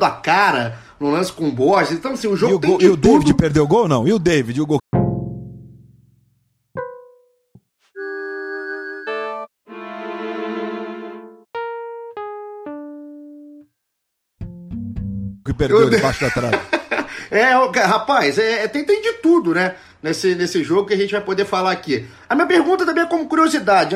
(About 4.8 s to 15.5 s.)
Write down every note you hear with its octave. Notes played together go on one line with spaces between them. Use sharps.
C2 A2 F3 G#3
B4 C5
D#4 G4 F#6 G#6
A3 A4 D5
G#3 A3 E4 F4
A#4
G#4
D4
F3
G2 A#3
D1 G2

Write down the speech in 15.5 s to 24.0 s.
que perdeu debaixo da trave? é, rapaz, é, é, tem, tem de tudo, né? Nesse, nesse jogo que a gente vai poder falar aqui. A minha pergunta também é como curiosidade,